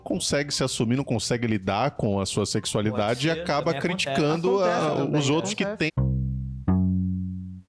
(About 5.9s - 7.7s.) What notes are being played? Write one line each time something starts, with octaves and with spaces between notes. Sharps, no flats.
C2
F#2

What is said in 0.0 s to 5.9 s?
consegue se assumir, não consegue lidar com a sua sexualidade e Pode acaba acontece. criticando a- Acontece também, os outros que acontece.